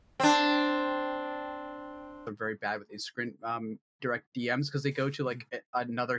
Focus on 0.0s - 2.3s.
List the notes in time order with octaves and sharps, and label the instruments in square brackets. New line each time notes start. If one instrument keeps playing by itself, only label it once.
[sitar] C4 D4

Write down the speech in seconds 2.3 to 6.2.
I'm very bad with Instagram um, direct DMs because they go to like a- another